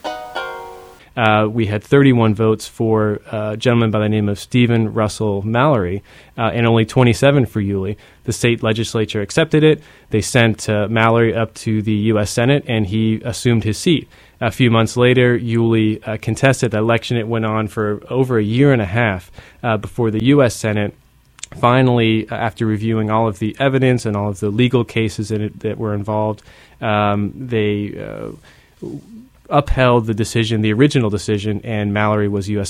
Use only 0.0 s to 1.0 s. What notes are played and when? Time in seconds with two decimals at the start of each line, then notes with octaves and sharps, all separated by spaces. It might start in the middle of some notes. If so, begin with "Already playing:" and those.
0.04 D#4 B4 D#5 F#5
0.35 F#4 A#4 C5 G5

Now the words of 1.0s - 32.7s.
uh, we had 31 votes for uh, a gentleman by the name of Stephen Russell Mallory, uh, and only 27 for Yulee. The state legislature accepted it. They sent Mallory up to the U.S. Senate, and he assumed his seat. A few months later, Yulee contested the election. It went on for over a year and a half before the U.S. Senate finally, after reviewing all of the evidence and all of the legal cases it, that were involved, um, they uh, upheld the decision, the original decision, and Mallory was U.S.